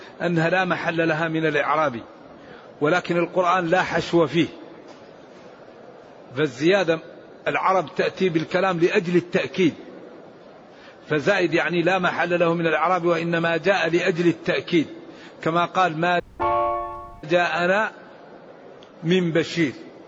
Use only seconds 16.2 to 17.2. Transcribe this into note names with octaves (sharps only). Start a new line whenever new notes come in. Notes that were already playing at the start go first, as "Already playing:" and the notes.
F4 D5 A5 C#6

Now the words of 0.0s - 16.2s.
أنها لا محل لها من الإعراب. ولكن القرآن لا حشو فيه. فالزيادة العرب تأتي بالكلام لأجل التأكيد. فزائد يعني لا محل له من الإعراب وإنما جاء لأجل التأكيد. كما قال ما